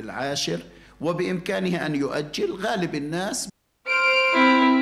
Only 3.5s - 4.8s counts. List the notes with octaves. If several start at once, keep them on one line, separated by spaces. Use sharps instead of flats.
C5 F6 D7
C4 E4